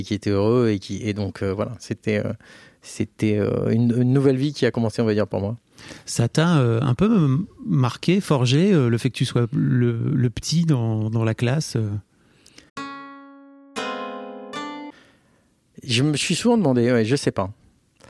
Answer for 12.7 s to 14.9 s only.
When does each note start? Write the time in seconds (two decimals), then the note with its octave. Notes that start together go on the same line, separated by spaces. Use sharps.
12.77 C#4
13.76 G#3 B3 C4 F4 G#4
14.53 D4 D5